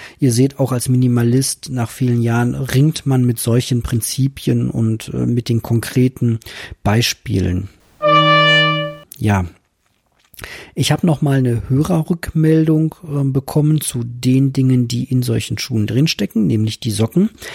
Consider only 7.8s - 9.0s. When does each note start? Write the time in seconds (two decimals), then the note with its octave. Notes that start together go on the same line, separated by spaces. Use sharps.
8.04 D#3 D5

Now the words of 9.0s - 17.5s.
Ja, ich habe noch mal eine Hörerrückmeldung äh, bekommen zu den Dingen, die in solchen Schuhen drinstecken, nämlich die Socken.